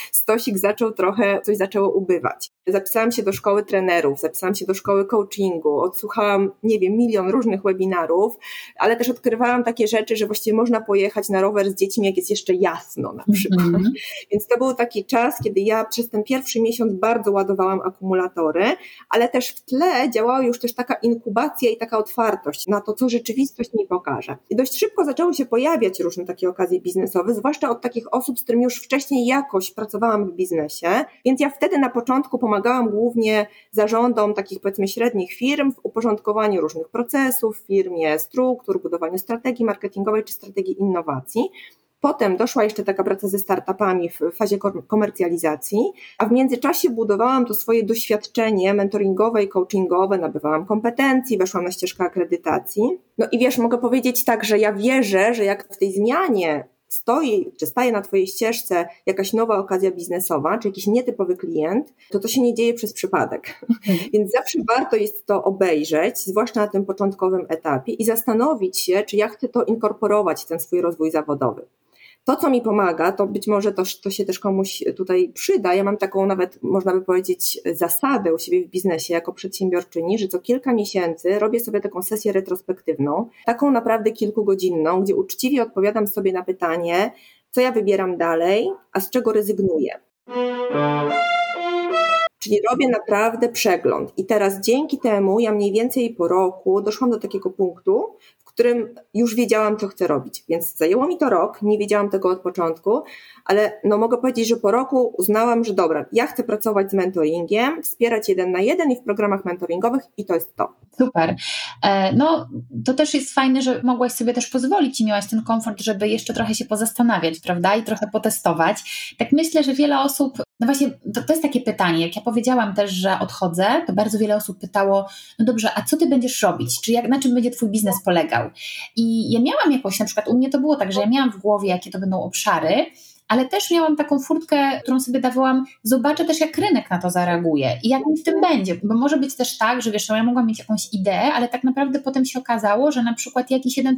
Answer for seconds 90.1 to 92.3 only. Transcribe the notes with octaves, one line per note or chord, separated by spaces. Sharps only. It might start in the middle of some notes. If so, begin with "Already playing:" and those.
B3
D3
F5
F4
E5